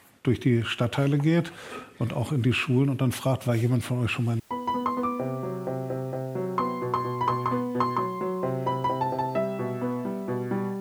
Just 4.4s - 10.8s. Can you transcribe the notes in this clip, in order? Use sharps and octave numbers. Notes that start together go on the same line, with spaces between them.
B3 B5
B5
B3
C6
B3
D6
C3
F#3
C3
C3
C3
F#3
B3 C6
B2
C6
B2
B5
B2 C6
C6
B3
B2
C6
F#3 C6
F#3
C3
C3 B5
B5
C3
A5
C3
A5
G3 E5
B2
B3
G3
B2
G3